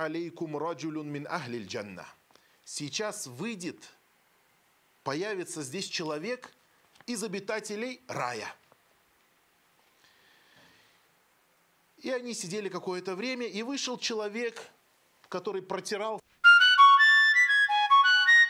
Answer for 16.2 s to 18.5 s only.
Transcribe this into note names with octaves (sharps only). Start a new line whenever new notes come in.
F6
F#6
C#6
A6
B6
G#6
G#5
C#6
F#6
A#6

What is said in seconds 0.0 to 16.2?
алейкум раджулюн мин ахлиль джанна». Сейчас выйдет, появится здесь человек из обитателей рая. И они сидели какое-то время, и вышел человек– который протирал